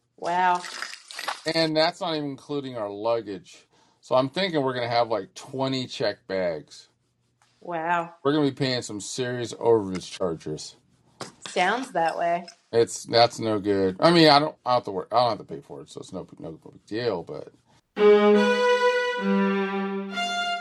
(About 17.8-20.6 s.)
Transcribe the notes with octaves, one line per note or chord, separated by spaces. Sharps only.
G#3
B4
G3
F5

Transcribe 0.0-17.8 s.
Wow. And that's not even including our luggage. So I'm thinking we're going to have like 20 check bags. Wow. We're going to be paying some serious overage charges. Sounds that way. It's that's no good. I mean, I don't I don't have to work. I don't have to pay for it, so it's no no big deal. But